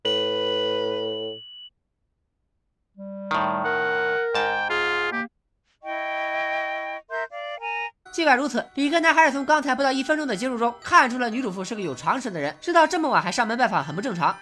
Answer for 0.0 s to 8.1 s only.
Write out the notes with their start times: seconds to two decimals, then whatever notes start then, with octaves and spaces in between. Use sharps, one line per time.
0.05 A2 B4 F#7
2.97 G3
3.31 A2 D#3
3.65 A#4 F#5
4.35 G#2 G5 A5
4.70 F4 G#4
5.12 A#3 G4
5.82 E4 D#5 G5 C#6
7.09 A#4 E5 C6 G6
7.30 D5 F5
7.59 A#4 G#5 A#5